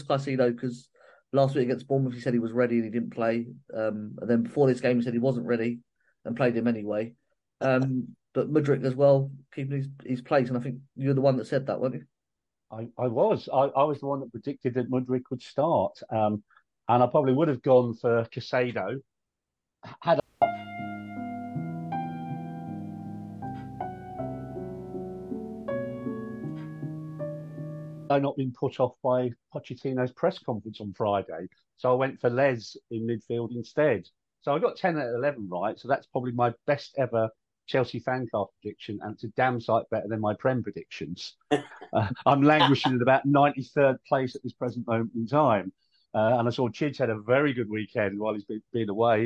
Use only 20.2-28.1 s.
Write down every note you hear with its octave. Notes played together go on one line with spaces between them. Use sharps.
G#2 F5
G#2
B3
E3
B3 G5
E3
G#2
G#2
C2 G5
F#3 F#5
C2 E5
F#3
F#3
A3
B2 C#5
A3
D#3
D#3
D#3 D5
D#3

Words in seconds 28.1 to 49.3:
I not been put off by Pochettino's press conference on Friday. So I went for Les in midfield instead. So I got 10 out of 11 right. So that's probably my best ever Chelsea fan car prediction. And it's a damn sight better than my Prem predictions. uh, I'm languishing at about 93rd place at this present moment in time. Uh, and I saw Chidge had a very good weekend while he's been, been away.